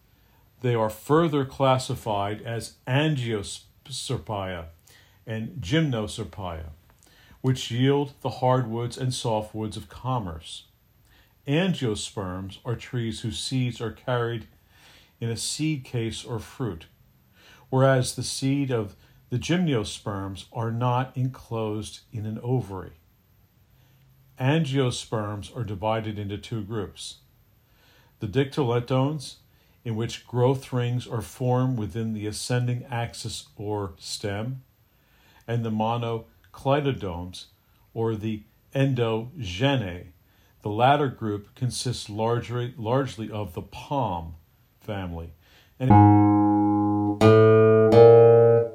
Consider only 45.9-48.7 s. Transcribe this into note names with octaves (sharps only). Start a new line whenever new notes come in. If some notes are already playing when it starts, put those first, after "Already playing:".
Already playing: G#2
A2
A#2